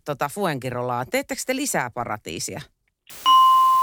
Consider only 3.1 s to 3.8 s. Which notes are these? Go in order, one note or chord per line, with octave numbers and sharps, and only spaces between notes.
C6